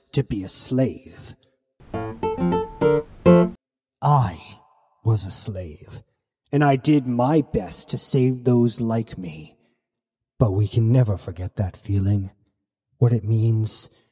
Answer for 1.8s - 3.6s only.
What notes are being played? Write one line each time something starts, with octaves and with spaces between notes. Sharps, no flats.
A2 F5
A4
F3 C4
A4
D3 A#4
F3 A3 C5